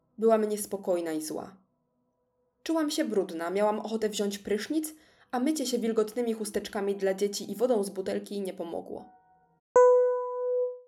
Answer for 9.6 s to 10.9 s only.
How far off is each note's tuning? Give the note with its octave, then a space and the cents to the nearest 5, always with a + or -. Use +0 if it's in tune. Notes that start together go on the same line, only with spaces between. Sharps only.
B4 +10